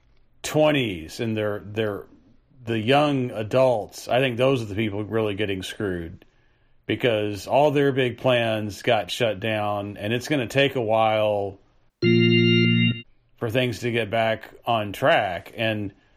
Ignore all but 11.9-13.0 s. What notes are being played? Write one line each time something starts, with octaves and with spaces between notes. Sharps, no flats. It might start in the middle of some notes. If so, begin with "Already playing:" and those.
A#2 F3 A#3 F4